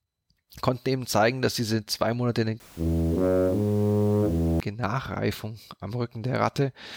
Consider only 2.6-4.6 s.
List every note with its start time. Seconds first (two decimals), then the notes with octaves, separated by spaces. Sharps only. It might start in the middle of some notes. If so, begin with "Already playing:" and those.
2.77 E2
3.14 F#2
3.51 G#2
4.25 E2